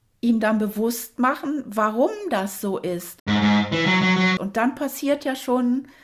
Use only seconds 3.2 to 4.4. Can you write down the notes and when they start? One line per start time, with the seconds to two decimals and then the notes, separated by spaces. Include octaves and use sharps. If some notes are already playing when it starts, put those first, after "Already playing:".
3.27 G#2
3.42 G#2
3.72 E3
3.86 F#3
4.02 F#3
4.16 F#3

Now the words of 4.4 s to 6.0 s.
Und dann passiert ja schon,